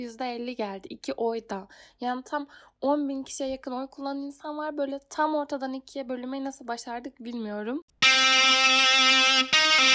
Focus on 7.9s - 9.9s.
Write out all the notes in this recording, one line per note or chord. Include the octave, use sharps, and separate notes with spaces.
C4
D#4
C4